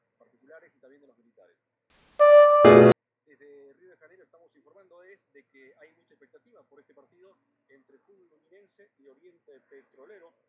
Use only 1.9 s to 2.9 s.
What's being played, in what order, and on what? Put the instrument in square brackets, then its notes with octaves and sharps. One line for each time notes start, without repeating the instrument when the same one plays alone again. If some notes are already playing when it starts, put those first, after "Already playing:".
[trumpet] D5
[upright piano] B2 A3 F4 G#4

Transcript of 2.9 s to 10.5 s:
Desde Río de Janeiro estamos informando de que hay mucha expectativa por este partido entre fútbol luminense y Oriente Petrolero